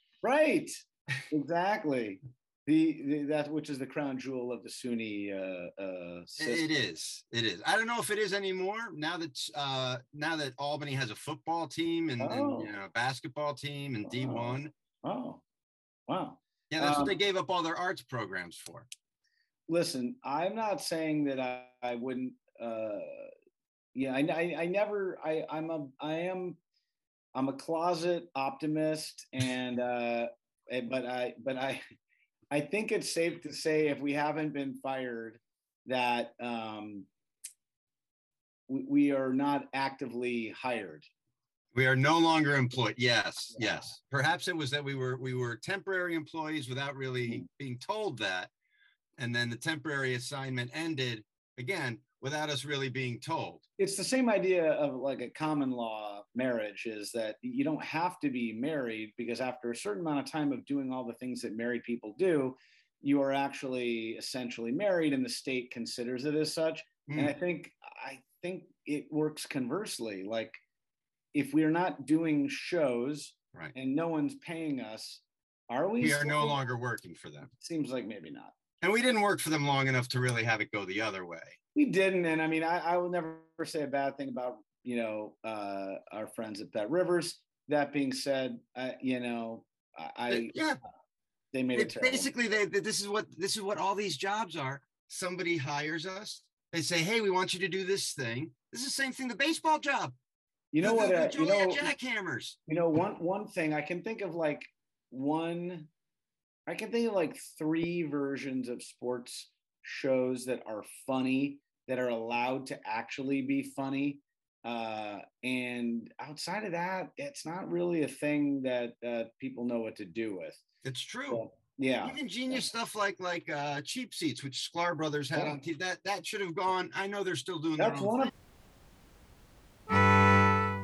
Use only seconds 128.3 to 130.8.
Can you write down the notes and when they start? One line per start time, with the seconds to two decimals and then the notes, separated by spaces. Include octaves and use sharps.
129.90 G2 A4 B4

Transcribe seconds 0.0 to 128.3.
Right. Exactly. The, the that which is the crown jewel of the SUNY uh, uh, it is. It is. I don't know if it is anymore now that uh now that Albany has a football team and, and, Oh. you know a basketball team and D1. Oh, wow. Yeah, that's Um, what they gave up all their arts programs for. listen, I'm not saying that I, I wouldn't. Uh, yeah, I, I, I never. I, I'm a. I am. I'm a closet optimist, and uh, eh, but I, but I, I think it's safe to say if we haven't been fired, that um, we, we are not actively hired. We are no longer employed. Yes, Yeah. yes. Perhaps it was that we were we were temporary employees without really Mm-hmm. being told that, and then the temporary assignment ended again without us really being told. it's the same idea of like a common law marriage is that you don't have to be married because after a certain amount of time of doing all the things that married people do you are actually essentially married and the state considers it as such Hmm. and i think i think it works conversely like if we're not doing shows Right. and no one's paying us are we We are no longer working for them, seems like maybe not and we didn't work for them long enough to really have it go the other way. We didn't, and I mean, I, I will never say a bad thing about you know uh, our friends at BetRivers. That being said, I, you know, I, yeah, they made it It's basically they, they- this is what this is what all these jobs are somebody hires us they say hey we want you to do this thing this is the same thing the baseball job you know The- what? the- the Uh, you know, jackhammers you know one one thing I can think of like one. I can think of like three versions of sports shows that are funny that are allowed to actually be funny. Uh, and outside of that, it's not really a thing that uh, people know what to do with. it's true So, yeah. even genius stuff like like uh cheap seats which sklar brothers had Yeah. on TV, that that should have gone i know they're still doing That's one of